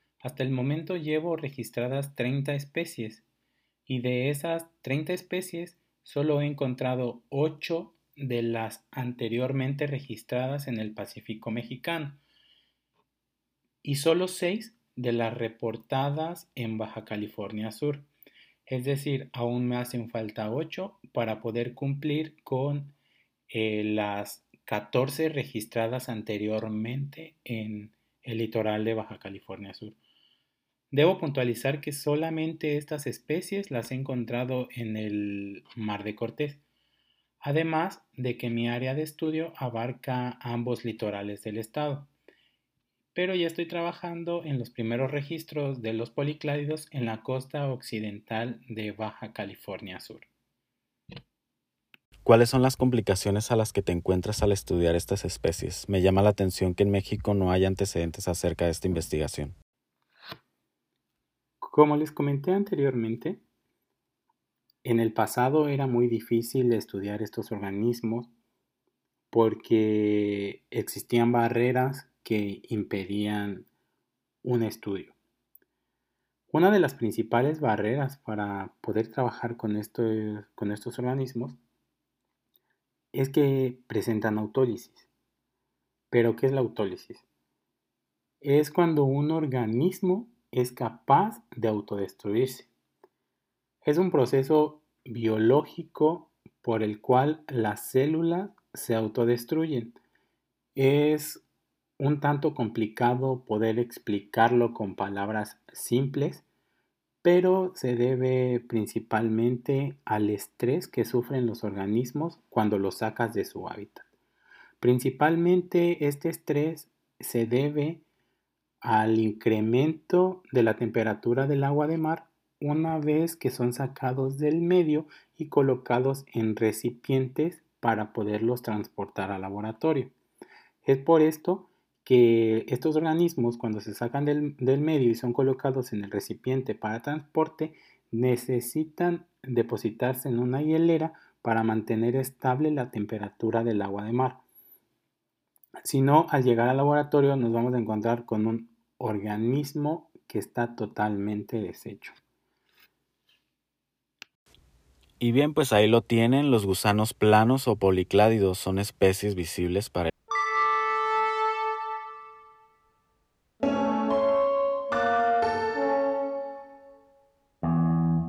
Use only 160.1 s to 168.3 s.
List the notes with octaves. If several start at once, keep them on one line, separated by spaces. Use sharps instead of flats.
A4 D6 B6
A3 C#4
C#5 C6
A#3 D6 F#6 A6
A4
C#4
E2